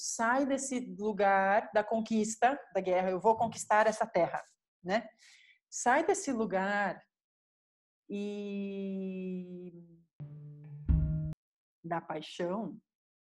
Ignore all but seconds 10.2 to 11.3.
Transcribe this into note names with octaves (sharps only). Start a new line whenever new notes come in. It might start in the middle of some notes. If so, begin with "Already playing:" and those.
Already playing: D3
D#3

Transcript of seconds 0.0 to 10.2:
Sai desse lugar da conquista, da guerra, eu vou conquistar essa terra, né? Sai desse lugar e